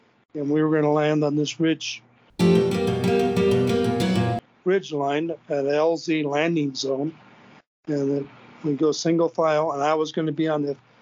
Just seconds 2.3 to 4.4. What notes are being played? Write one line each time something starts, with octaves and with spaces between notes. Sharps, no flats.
F3 A3 D4 G4
B2
G3 A#3
B2
G3 A#3
B2
G3 A#3
B2
G3 A#3
A#2
F#3 B3 E4
A#2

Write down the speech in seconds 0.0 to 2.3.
and we were going to land on this ridge